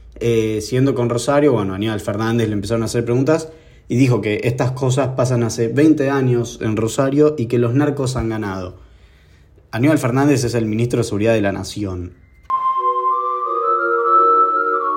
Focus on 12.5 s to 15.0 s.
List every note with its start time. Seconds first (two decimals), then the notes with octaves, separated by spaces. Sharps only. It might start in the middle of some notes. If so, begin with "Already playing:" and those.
Already playing: C6
12.75 F#4 B4
13.09 F#4 B4 D6
13.44 F4 A#4 C#5 D#6
13.61 E6
13.77 F4 A#4 C#5 F6
13.87 E6
13.95 D6
14.03 E6
14.12 D#4 F#4 A#4 C#5
14.46 D#4 F#4 A#4 C#5 E6
14.55 F6
14.64 E6
14.71 D6
14.80 D#4 C#6